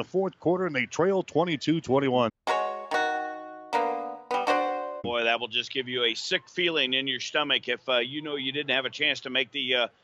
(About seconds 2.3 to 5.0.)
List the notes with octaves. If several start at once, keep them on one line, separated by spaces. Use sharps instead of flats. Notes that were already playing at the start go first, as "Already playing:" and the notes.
G#3 F#4 A#4 C#5
D#3 F#4
D3 A#3 B3
G3 B3
D4 F#4 C5 D5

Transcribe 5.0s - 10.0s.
Boy, that will just give you a sick feeling in your stomach if uh, you know you didn't have a chance to make the uh,